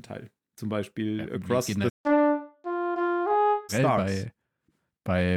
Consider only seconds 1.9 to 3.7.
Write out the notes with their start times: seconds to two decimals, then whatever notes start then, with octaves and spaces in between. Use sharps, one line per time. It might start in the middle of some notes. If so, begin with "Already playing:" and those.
2.06 D4
2.66 F4
2.96 F4
3.27 G#4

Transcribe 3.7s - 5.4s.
Stars. Bei,